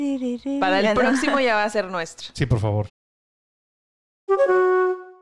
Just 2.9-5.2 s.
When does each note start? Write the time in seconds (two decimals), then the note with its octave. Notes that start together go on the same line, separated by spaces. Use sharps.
4.29 G4
4.38 C#5
4.47 F#4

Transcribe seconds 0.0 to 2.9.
Para el próximo ya va a ser nuestro. Sí, por favor.